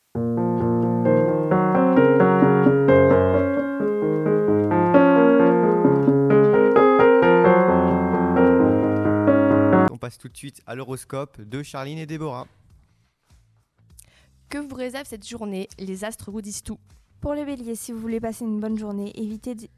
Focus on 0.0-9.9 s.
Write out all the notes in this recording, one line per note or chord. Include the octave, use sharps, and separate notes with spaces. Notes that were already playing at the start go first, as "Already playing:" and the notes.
A#2
F3
A#2
F3
D#3 C5
D#3
F#3
C4
C#3 A#4
F#3
C#3
C#3
F#2 C5
F#2
C#4
C#4
G#3
D#3
G#3
G#2
F3
C#4
A#3
F3
G#3
C#3
C#3
G#3
C4 A#4
C4 G#4
C4 A#4
F3 A#4
F#3 C5
F2
F#3
F2
C4 A#4
G#2
G#2
G#2
C#4
G#2
F#3